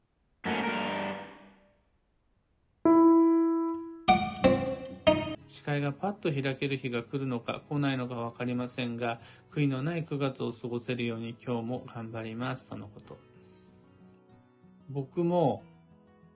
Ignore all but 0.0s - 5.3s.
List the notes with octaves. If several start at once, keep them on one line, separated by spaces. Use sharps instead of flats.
G#2 A3 A#3 C#4 F#4 F5
G2 A#4
E4
F#5 D6
C4
D#4